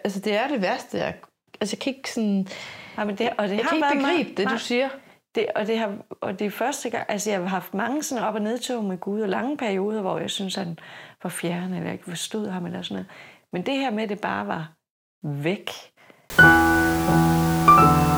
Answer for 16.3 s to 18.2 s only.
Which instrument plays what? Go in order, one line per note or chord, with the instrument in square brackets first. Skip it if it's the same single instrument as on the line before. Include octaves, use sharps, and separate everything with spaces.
[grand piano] E2 E3 F#6
E2 E3
D6
E2 D3 E6